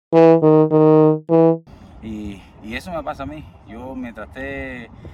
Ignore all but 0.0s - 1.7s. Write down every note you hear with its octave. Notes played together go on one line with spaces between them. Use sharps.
E3
D#3
D#3
E3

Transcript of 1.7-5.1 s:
Y, y eso me pasa a mí. Yo mientras esté eh,